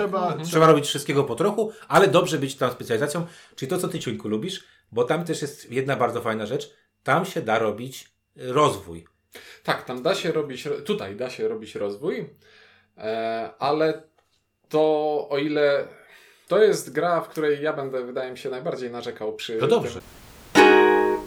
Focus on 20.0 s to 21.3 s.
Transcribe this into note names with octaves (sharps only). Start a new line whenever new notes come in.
G#3 D#4 F#4 G#4 A#4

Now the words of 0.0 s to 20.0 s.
Trzeba- Trzeba, robić wszystkiego po trochu, ale dobrze być tam specjalizacją, czyli to, co ty, Ciuńku, lubisz, bo tam też jest jedna bardzo fajna rzecz, tam się da robić y, rozwój. Tak, tam da się robić, tutaj da się robić rozwój, e, ale to o ile to jest gra, w której ja będę, wydaje mi się, najbardziej narzekał przy To dobrze,